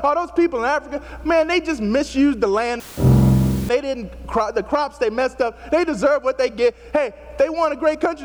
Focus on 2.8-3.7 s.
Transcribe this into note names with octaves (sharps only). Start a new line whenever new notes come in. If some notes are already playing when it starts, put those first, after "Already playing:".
F1 C2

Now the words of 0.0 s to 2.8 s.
All those people in Africa, man, they just misused the land.